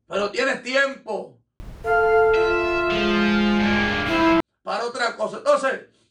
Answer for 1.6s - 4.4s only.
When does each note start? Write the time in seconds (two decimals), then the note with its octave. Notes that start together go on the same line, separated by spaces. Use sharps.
1.85 A4 F5
2.35 F4 E5
2.90 F3 G#3
3.60 G2 A#3
4.07 F3 E4 C5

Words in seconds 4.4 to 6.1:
para otra cosa. Entonces,